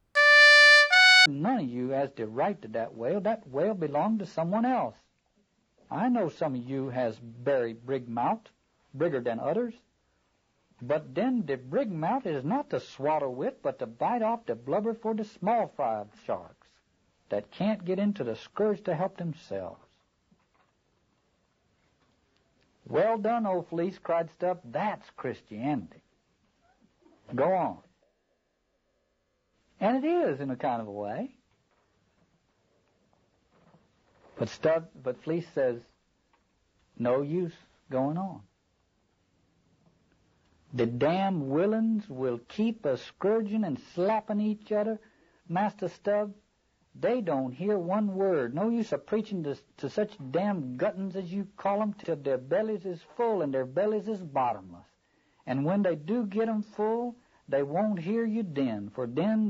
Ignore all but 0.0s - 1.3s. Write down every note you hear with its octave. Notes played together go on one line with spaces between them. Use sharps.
D5
F#5